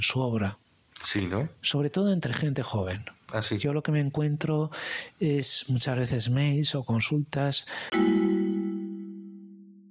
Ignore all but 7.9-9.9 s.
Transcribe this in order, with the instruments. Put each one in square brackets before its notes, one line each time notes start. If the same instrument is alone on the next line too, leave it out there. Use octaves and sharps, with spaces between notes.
[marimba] G3 G#3 A#3 E4 F#4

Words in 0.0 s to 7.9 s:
su obra. Sí, ¿no? Sobre todo entre gente joven. Ah, yo lo que me encuentro es muchas veces mails o consultas